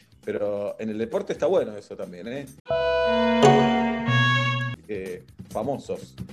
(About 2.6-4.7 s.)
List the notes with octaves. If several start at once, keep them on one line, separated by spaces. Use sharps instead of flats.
C2 B4 E5
A#3
C#3 F#4
B2 C#5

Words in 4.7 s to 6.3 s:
Eh, famosos,